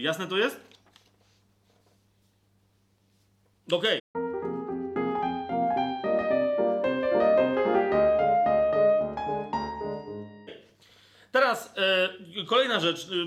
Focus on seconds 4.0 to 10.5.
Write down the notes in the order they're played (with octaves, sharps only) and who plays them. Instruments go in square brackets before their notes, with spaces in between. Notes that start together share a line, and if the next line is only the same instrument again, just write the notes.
[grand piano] F2 A#4
G4
C3 F3 A#3 G#4
F2 G4
C3 F3 A#3 G#4
G#5
F2 G5
C3 F3 A#3 F5
G#5
C3 G5
G3 A#3 D4 F4 D#5
D#5
C3 D5
G3 A#3 D4 F4
C3 C5
D5
G3 A#3 D4 F4
D#5
C3 C5
G#4
G3 A#3 D4 F4
G4
D2 D#5
D3 G#3 F5
D2 D#5
D3 G#3 D#5
D2
G#5
D3 G#3
D2 A#5
D3 G#3
G#2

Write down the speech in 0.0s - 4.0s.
Jasne to jest? Okej.